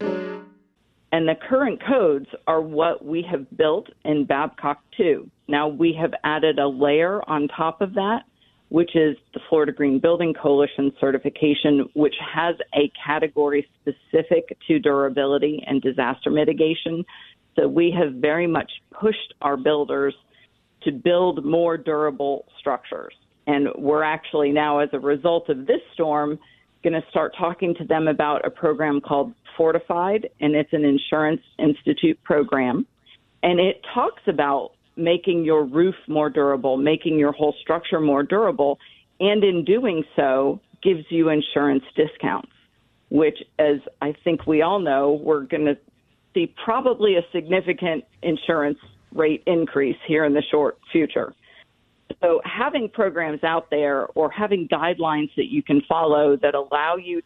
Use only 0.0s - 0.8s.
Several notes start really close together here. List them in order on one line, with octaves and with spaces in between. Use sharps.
G#3 D4 F#3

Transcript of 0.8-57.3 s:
And the current codes are what we have built in Babcock 2. Now we have added a layer on top of that, which is the Florida Green Building Coalition certification, which has a category specific to durability and disaster mitigation. So we have very much pushed our builders to build more durable structures. And we're actually now, as a result of this storm, going to start talking to them about a program called Fortified, and it's an Insurance Institute program. And it talks about making your roof more durable, making your whole structure more durable, and in doing so, gives you insurance discounts, which, as I think we all know, we're going to see probably a significant insurance rate increase here in the short future. So, having programs out there or having guidelines that you can follow that allow you